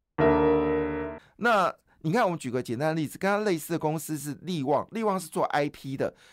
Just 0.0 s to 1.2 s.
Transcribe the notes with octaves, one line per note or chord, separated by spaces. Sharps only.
D#2 D3 A#4 E5